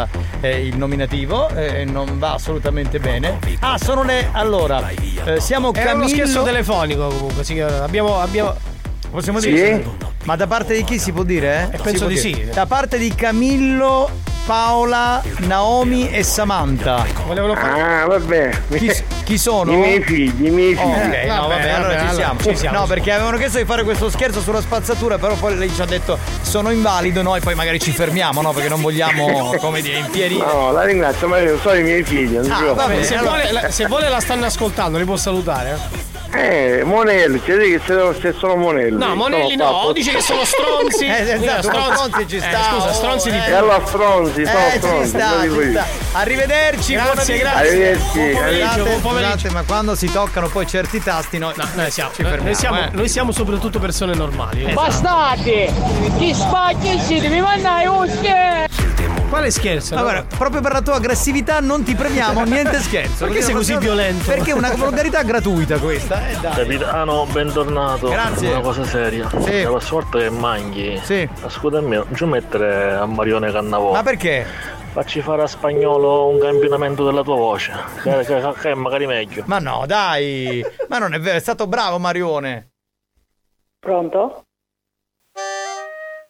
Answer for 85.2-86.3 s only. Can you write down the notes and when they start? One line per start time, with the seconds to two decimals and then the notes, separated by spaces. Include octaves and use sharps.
85.36 G4 D5
85.66 F5
85.76 D#5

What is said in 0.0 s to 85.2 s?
eh, il nominativo, eh, non va assolutamente bene. Ah, sono le... allora, eh, siamo Era uno Camillo... scherzo telefonico comunque, signora. Abbiamo, abbiamo... Possiamo Sì? dire? Ma da parte di chi si può dire? Eh? penso Si può di dire. sì. Da parte di Camillo, Paola, Naomi e Samantha. Volevano Ah, vabbè. Chi, chi sono? I miei figli, i miei Oh, figli. ok, no, vabbè, allora ci siamo. ci siamo. No, perché avevano chiesto di fare questo scherzo sulla spazzatura, però poi lei ci ha detto sono invalido, noi poi magari ci fermiamo, no? Perché non vogliamo, come dire, impierire. No, la ringrazio, ma io sono i miei figli. non Ah. Vabbè, se, allora- vuole, la, se vuole la stanno ascoltando, li può salutare. eh? Eh, Monelli, ci dici che se, sono Monelli. No, Monelli no, qua. dice che sono stronzi. Eh, esatto, stronzi ci Eh, sta, scusa, oh, stronzi di eh. E allora stronzi, sono Eh, ci stronzi. sta, lo dico ci sta. Arrivederci, Grazie, grazie. Arrivederci, Buon pomeriggio, Scusate, ma quando si toccano poi certi tasti noi, Noi siamo, ci fermiamo. noi siamo, eh. noi siamo soprattutto persone normali. eh. Bastardi! Chi spacchi siete? Mi mandai un scherzo! Quale scherzo? No? guarda, proprio per la tua aggressività non ti premiamo, niente scherzo. Perché sei così violento? Perché è una volgarità gratuita questa, eh dai. Capitano, bentornato. Grazie. Una cosa seria. Sì. La prossima volta che manchi. Sì. Ascoltami, non ci mettere a Marione Cannavò. Ma perché? Facci fare a spagnolo un campionamento della tua voce. Che, che- che è magari meglio. Ma no, dai. Ma non è vero, è stato bravo Marione. Pronto?